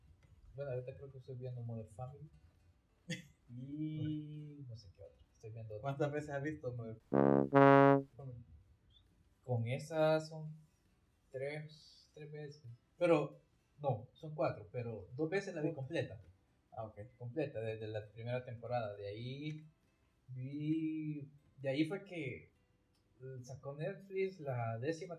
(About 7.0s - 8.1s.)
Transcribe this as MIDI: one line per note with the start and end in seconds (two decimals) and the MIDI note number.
7.13 7.41 37
7.53 7.95 49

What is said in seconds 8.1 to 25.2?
Family? Con esas son tres, tres veces. Pero, no, son cuatro. Pero dos veces la vi completa. Ah, ok. completa desde la primera temporada. De ahí vi, de ahí fue que sacó Netflix la décima